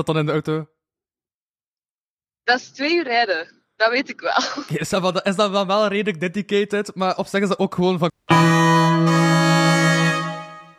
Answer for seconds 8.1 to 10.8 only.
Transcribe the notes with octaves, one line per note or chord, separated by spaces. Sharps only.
E3 B4 D#5
C#4 D#5